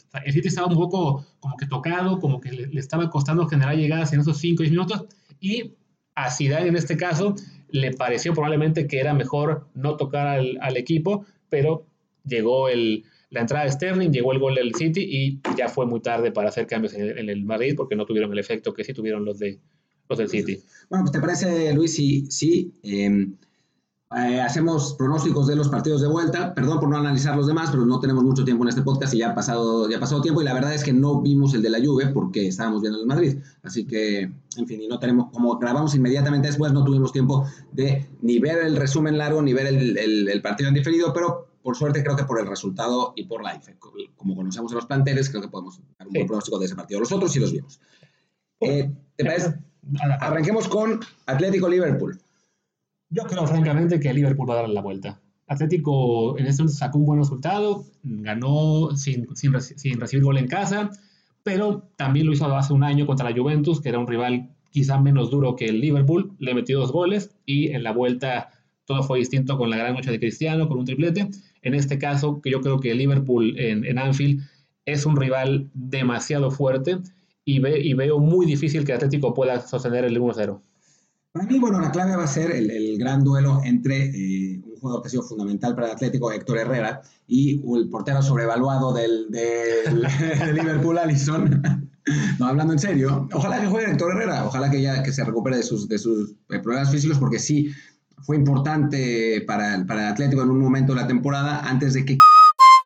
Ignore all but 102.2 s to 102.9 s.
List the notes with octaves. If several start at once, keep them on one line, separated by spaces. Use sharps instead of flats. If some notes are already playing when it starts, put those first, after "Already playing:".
Already playing: D#6
C6